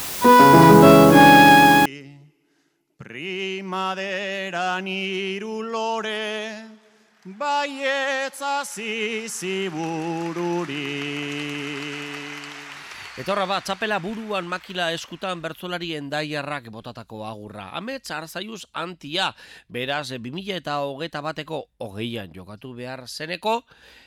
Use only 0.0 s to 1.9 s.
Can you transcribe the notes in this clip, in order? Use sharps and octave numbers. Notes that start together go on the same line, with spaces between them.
B3 B4
C#3
E3
G#3
C#4 E5
D4 G#5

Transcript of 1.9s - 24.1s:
Primaderan iru lore, baietza zizibururi. Etorra bat, txapela buruan makila eskutan bertzolari endaiarrak botatako agurra. Amets arzaiuz antia, beraz, 2000 eta hogeta bateko hogeian jokatu behar zeneko,